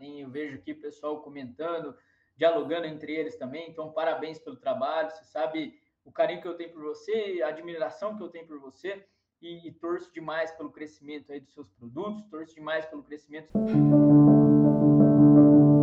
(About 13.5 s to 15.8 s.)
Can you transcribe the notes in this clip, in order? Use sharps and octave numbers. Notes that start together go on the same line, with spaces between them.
A3
D3
D4
D3
A3
D3
D4
D3
A3
D3
D4
D3